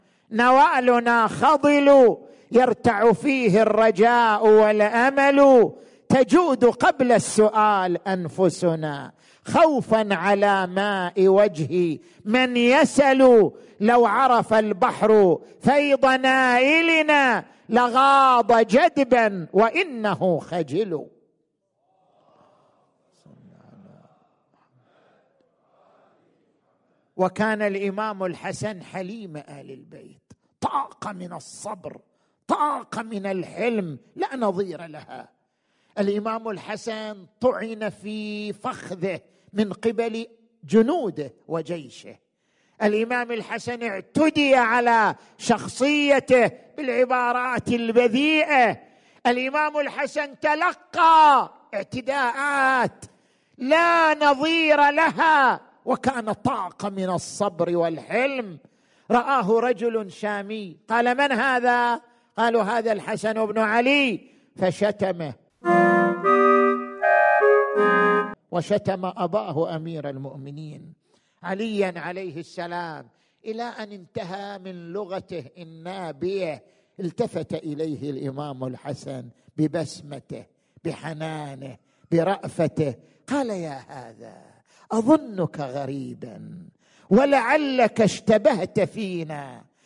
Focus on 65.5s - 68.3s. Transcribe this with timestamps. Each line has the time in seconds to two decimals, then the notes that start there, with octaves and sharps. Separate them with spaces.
65.65 F3 G3 A#3 B3 F4
66.24 B3 G4 D5 D#6
67.02 D5 D#5 F5 G5 G#5
67.41 G#4 C#5
67.76 F#3 G#3 B3 C4 D#4 G#4